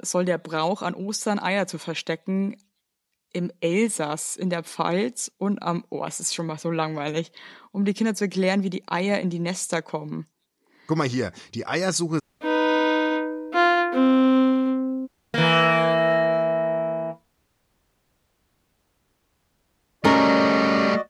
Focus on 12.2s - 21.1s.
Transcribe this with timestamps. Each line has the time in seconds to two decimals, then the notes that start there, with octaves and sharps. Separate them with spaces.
12.43 D#4 B4
13.54 F4
13.93 C4
15.34 E3 A#3
20.04 G3 A3 C#4 F#4 A#4 D5 D#5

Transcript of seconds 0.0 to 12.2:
soll der Brauch an Ostern Eier zu verstecken im Elsass, in der Pfalz und am, oh, es ist schon mal so langweilig, um die Kinder zu erklären, wie die Eier in die Nester kommen. Guck mal hier, die Eiersuche